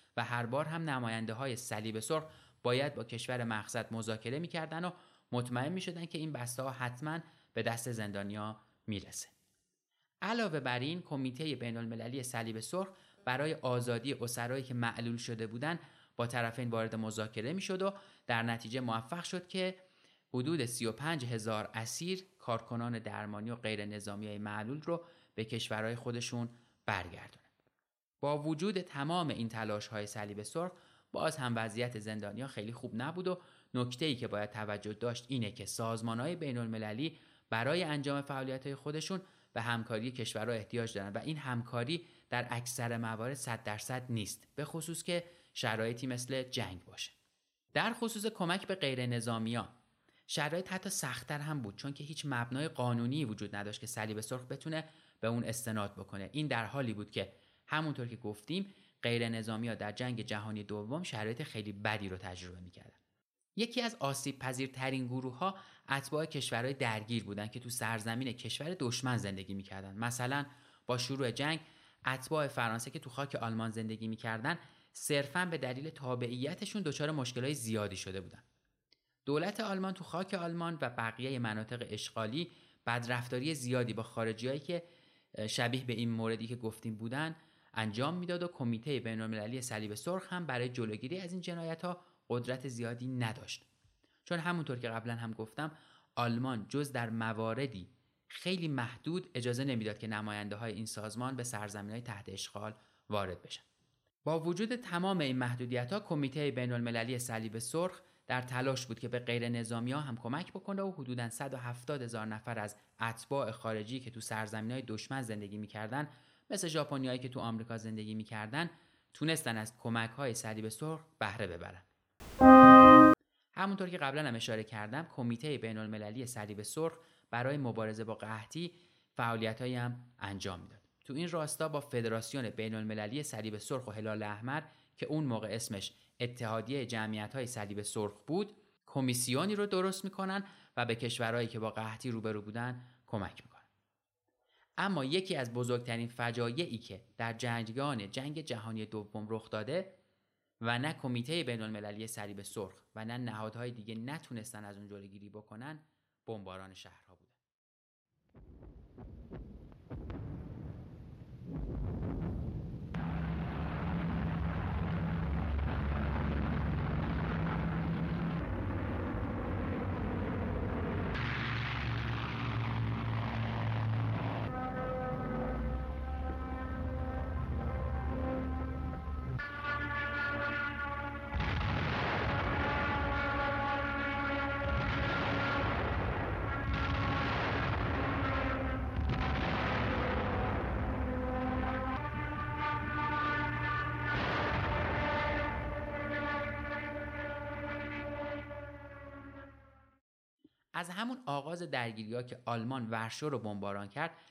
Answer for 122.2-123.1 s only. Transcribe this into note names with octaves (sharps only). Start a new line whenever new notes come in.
C4 C5 D#5
C3
D#4